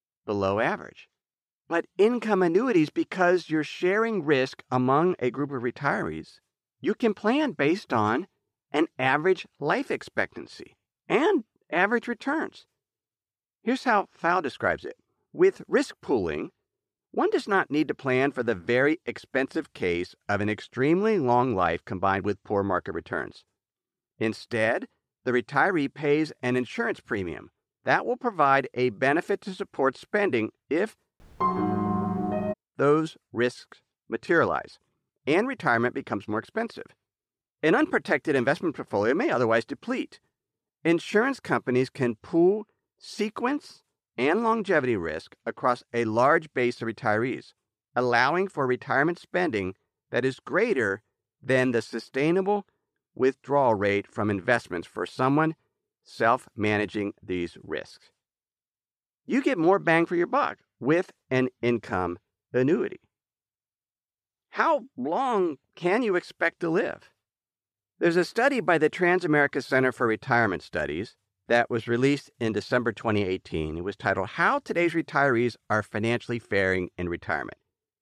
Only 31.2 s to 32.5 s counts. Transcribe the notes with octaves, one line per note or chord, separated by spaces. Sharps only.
F#3 C6
G#2
G#2
F#3
F#3
G#2
F#3 D#5